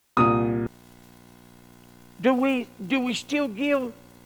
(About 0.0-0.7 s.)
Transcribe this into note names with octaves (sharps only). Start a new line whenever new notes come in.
C2 A#2 D#6